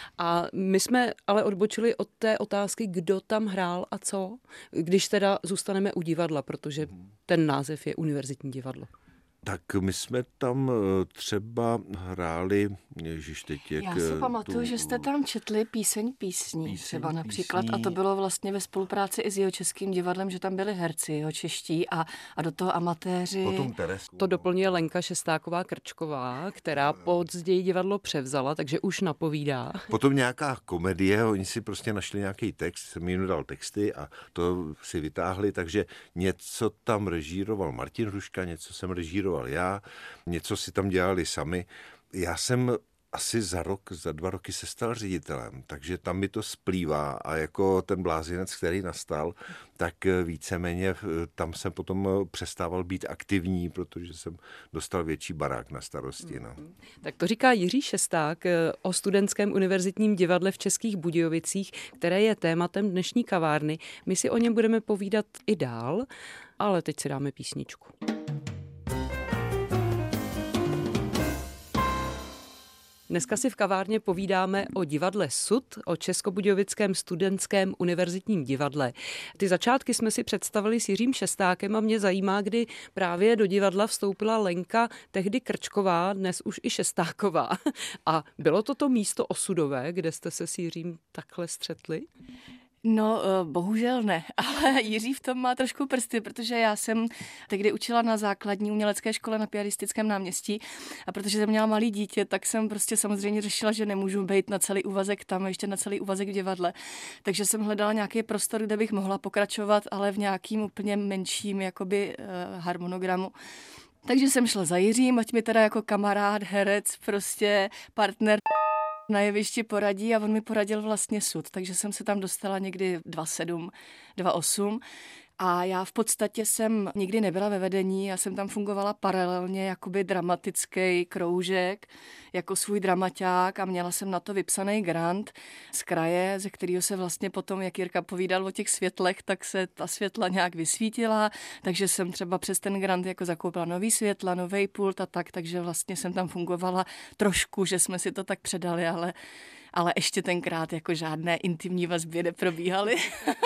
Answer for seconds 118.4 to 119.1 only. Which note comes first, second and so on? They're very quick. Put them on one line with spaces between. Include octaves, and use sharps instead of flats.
A5 D#5 D#6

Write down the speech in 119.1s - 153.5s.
na jevišti poradí a on mi poradil vlastně sud. Takže jsem se tam dostala někdy 2,7, 2,8 a já v podstatě jsem nikdy nebyla ve vedení, já jsem tam fungovala paralelně jakoby dramatický kroužek, jako svůj dramaťák a měla jsem na to vypsaný grant z kraje, ze kterého se vlastně potom, jak Jirka povídal o těch světlech, tak se ta světla nějak vysvítila, takže jsem třeba přes ten grant jako zakoupila nový světla, nový pult a tak, takže vlastně jsem tam fungovala trošku, že jsme si to tak předali, ale ale ještě tenkrát jako žádné intimní vazby neprobíhaly.